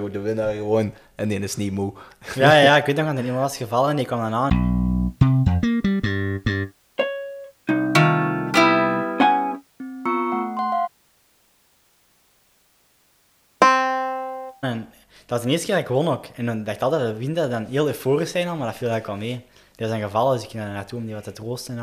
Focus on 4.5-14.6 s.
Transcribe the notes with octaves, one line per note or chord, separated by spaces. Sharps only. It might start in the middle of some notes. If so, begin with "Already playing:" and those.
B1
C3
F2
A#3
G3
G2
G2
C#5
C2 D#4
D#3 A3 F4
G3 B3 E4
C#4 F#5 G#5
C4
B3 F4 A#5 C#6 E6 C#7
A3 F#5
F#5 C6
F5
C4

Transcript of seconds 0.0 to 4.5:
goed de winnaar gewoon en die is niet moe. Ja, ja, ik weet nog dat er iemand was gevallen en die kwam dan aan